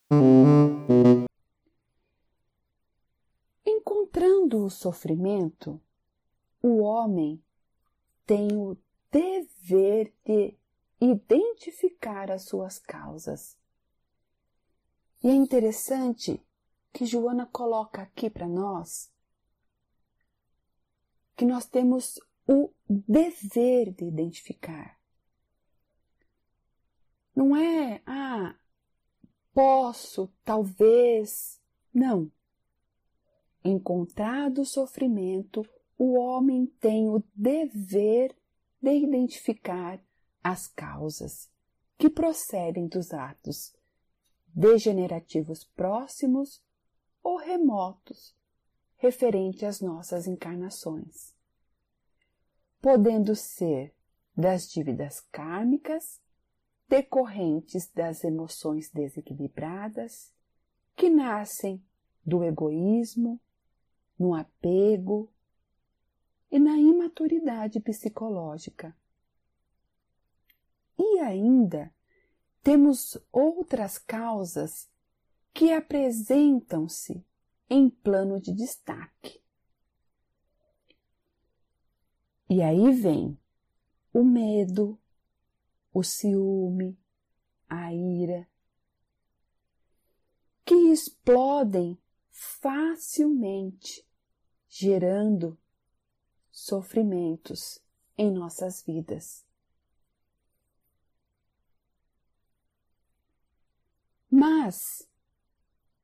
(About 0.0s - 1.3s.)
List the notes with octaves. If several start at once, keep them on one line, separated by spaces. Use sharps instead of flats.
D3
C3
D3
B2
B2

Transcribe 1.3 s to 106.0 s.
Encontrando o sofrimento, o homem tem o dever de identificar as suas causas. E é interessante que Joana coloca aqui para nós que nós temos o dever de identificar. Não é, ah, posso, talvez. Não. Encontrado o sofrimento, o homem tem o dever de identificar as causas que procedem dos atos degenerativos próximos ou remotos referente às nossas encarnações, podendo ser das dívidas kármicas decorrentes das emoções desequilibradas que nascem do egoísmo, no apego e na imaturidade psicológica. E ainda temos outras causas que apresentam-se em plano de destaque. E aí vem o medo, o ciúme, a ira, que explodem facilmente, gerando sofrimentos em nossas vidas. Mas